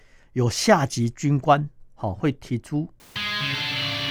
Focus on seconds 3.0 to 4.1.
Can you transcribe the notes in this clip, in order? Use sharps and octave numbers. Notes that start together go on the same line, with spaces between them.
G#3
C#3
D4 A4
C#3 D5